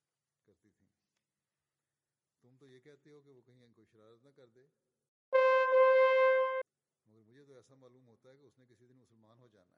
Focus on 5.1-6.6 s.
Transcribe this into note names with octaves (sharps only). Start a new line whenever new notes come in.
C5
C5